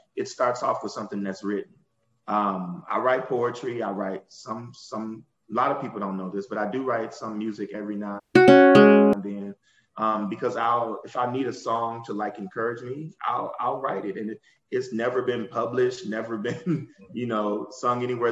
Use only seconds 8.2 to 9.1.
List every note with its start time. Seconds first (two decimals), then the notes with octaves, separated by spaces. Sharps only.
8.35 F#4
8.48 C#4
8.75 G#3